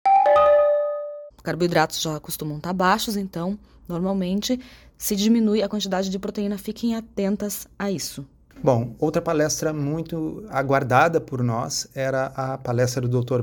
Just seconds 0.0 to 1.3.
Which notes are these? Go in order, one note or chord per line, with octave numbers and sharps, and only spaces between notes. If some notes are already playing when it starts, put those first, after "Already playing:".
G5
G#5
D5
D#6
D5